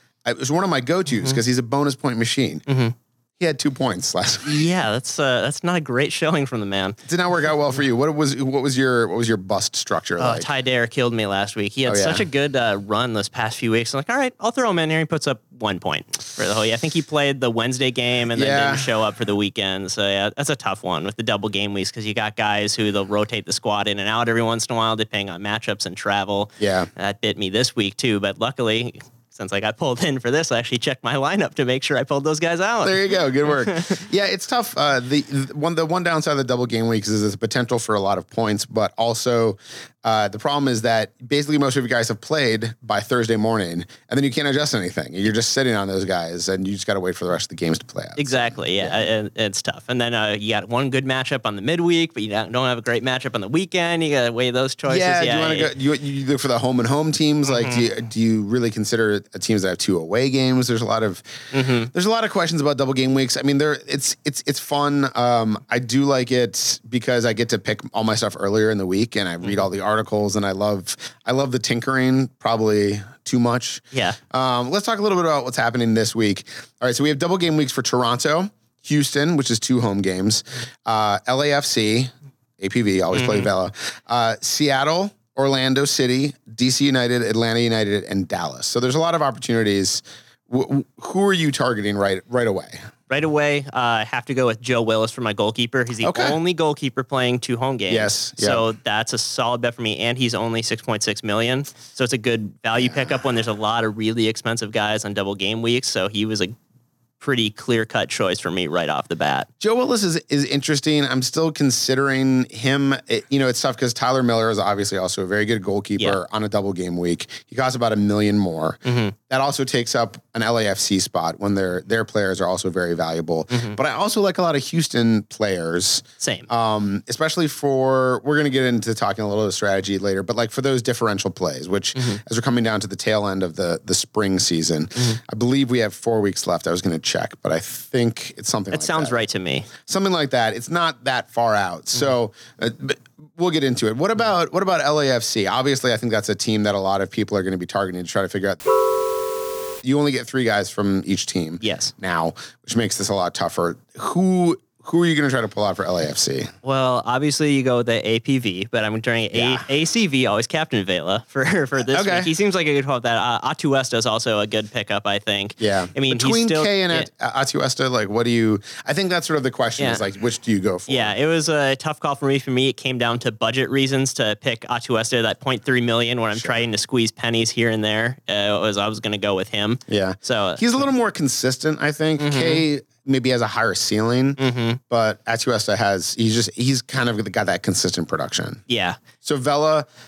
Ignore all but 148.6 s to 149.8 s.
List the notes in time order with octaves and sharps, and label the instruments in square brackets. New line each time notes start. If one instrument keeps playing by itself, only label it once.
[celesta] G4 A4 C5 B5 C#6 E6